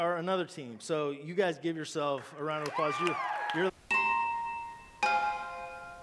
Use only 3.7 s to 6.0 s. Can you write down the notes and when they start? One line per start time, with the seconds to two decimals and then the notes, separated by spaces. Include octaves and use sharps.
3.91 A#5 C6 E7
5.03 C5 F5 G#5